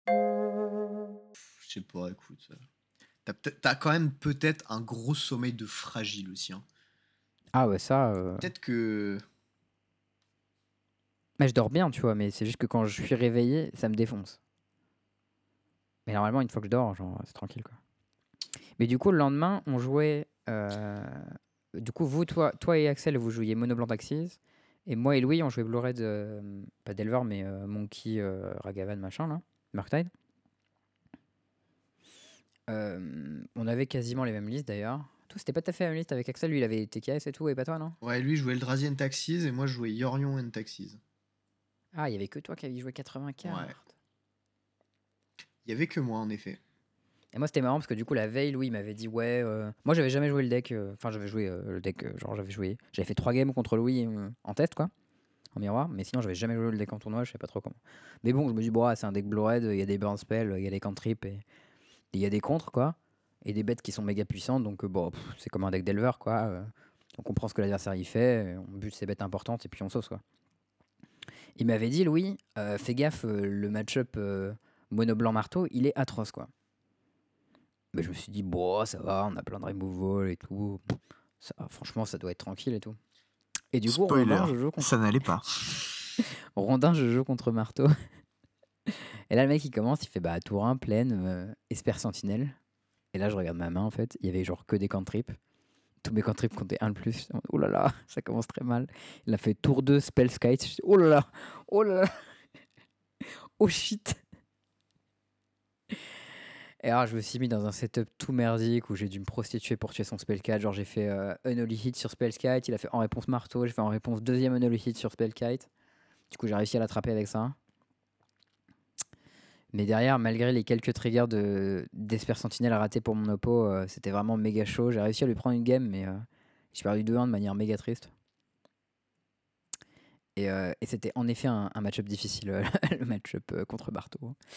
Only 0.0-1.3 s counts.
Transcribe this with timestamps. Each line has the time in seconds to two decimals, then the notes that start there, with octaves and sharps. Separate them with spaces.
0.07 G#3 C5 F5